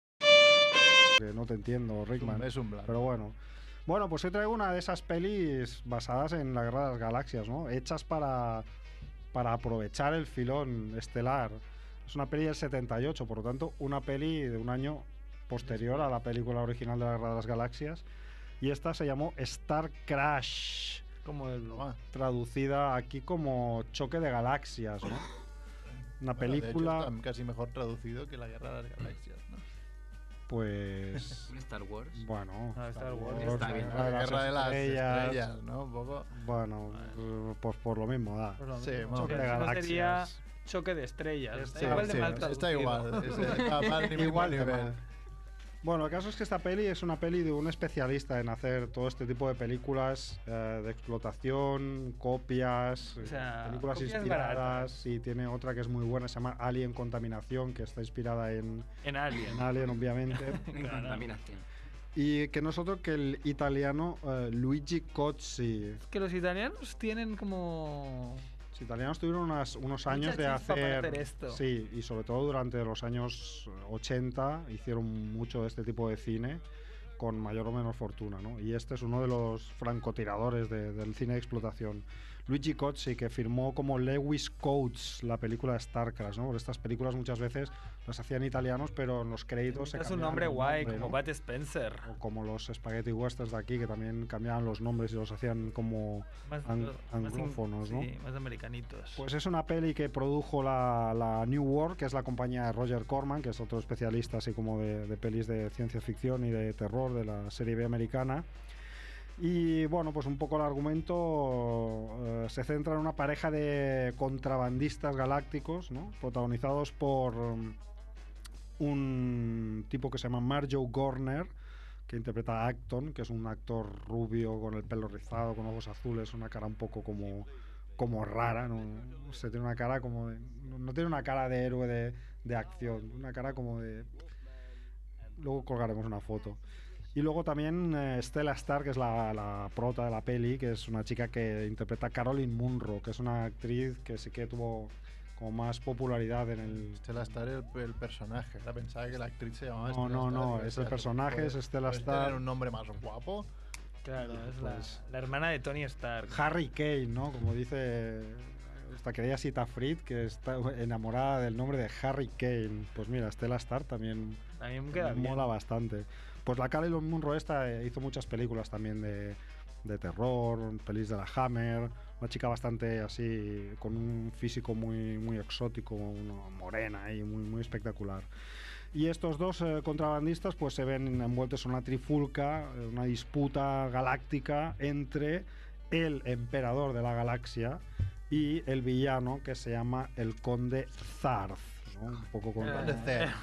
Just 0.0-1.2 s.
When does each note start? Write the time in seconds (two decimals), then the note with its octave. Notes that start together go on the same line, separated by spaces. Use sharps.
0.23 D5
0.73 C5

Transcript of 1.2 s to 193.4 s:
que no te entiendo, Rickman. Es un blanco. Pero bueno. Bueno, pues hoy traigo una de esas pelis basadas en la Guerra de las Galaxias, ¿no? Hechas para, para aprovechar el filón estelar. Es una peli del 78, por lo tanto, una peli de un año posterior a la película original de la Guerra de las Galaxias. Y esta se llamó Star Crash, Como el. Traducida aquí como Choque de Galaxias, ¿no? Una Bueno, de hecho, película, está casi mejor traducido que la Guerra de las Galaxias, ¿no? Pues... Un Star Wars. Bueno, Ah, Star Wars. Está la bien. Guerra La de las Guerra de las Estrellas. Estrellas, ¿no? Un poco. Bueno, pues por lo mismo da. Pues lo Sí, mismo. Choque de galaxias. choque de estrellas. Está igual de mal está igual. está Igual. Bueno, el caso es que esta peli es una peli de un especialista en hacer todo este tipo de películas eh, de explotación, copias, O sea, películas copias inspiradas. Y tiene otra que es muy buena, se llama Alien Contaminación, que está inspirada en, En Alien. en Alien, obviamente. En contaminación. y que nosotros que el italiano eh, Luigi Cozzi. Que los italianos tienen como. Los italianos tuvieron unas- unos Mucha años de hacer, hacer esto. Sí, y sobre todo durante los años 80 hicieron mucho de este tipo de cine con mayor o menor fortuna, ¿no? Y este es uno de los francotiradores de- del cine de explotación. Luigi Cozzi, que firmó como Lewis Coates la película de Starcraft, ¿no? Porque estas películas muchas veces las hacían italianos, pero en los créditos se Es un nombre guay, nombre, como ¿no? Bat Spencer. O como los spaghetti westerns de aquí, que también cambiaban los nombres y los hacían como Más, ang- más anglófonos, ¿no? Sí, más americanitos. Pues es una peli que produjo la, la New World, que es la compañía de Roger Corman, que es otro especialista así como de, de pelis de ciencia ficción y de terror de la serie B americana. Y bueno, pues un poco el argumento eh, se centra en una pareja de contrabandistas galácticos, ¿no? protagonizados por um, un tipo que se llama Marjoe Gorner, que interpreta a Acton, que es un actor rubio con el pelo rizado, con ojos azules, una cara un poco como, como rara, ¿no? Sé, tiene una cara como de- no tiene una cara de héroe de, de acción, una cara como de... Luego colgaremos una foto. Y luego también eh, Stella Starr, que es la, la prota de la peli, que es una chica que interpreta a Caroline Munro, que es una actriz que sí que tuvo como más popularidad en el... Stella Star el, el personaje. La pensaba que la actriz se llamaba No, Stella no, Star, no, es el personaje, ¿puedes- es Stella puedes Star. tener un nombre más guapo? Claro, es la, Pues- la hermana de Tony Stark. Harry Kane, ¿no? Como dice esta querida Sita Fried, que está enamorada del nombre de Harry Kane. Pues mira, Stella Star también También queda bien. mola bastante. Pues la Caroline Munro esta eh, hizo muchas películas también de, de terror, pelis de la Hammer, una chica bastante así, con un físico muy, muy exótico, una morena y muy, muy espectacular. Y estos dos eh, contrabandistas pues se ven envueltos en una trifulca, eh, una disputa galáctica entre el emperador de la galaxia y el villano que se llama el conde Zarth. ¿no? Un poco con... Conde Cerf.